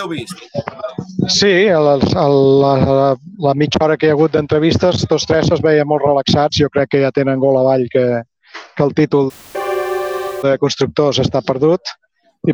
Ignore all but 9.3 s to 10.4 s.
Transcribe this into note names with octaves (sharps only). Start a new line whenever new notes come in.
F#4 G4 C5 D5 G5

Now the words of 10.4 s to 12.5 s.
de constructors està perdut i,